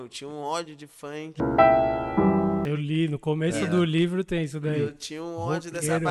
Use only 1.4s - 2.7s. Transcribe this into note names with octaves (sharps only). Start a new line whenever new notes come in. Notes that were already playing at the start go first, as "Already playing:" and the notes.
Already playing: C#2 B2 A#3 C#4 E4
E5 G5
F#2 E3 G3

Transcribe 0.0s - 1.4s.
Eu tinha um ódio de funk.